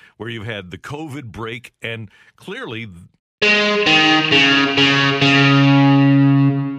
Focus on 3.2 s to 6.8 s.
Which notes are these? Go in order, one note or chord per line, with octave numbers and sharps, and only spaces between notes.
G#3
D#3
C#3
C#3
C#3